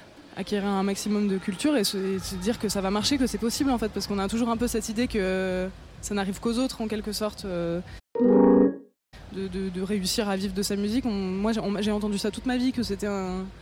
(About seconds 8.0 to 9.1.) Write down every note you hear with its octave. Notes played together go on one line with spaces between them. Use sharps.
G3 B3 C#4 G#4 A#4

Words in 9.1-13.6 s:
de, réussir à vivre de sa musique. Moi j'ai entendu ça toute ma vie, que c'était un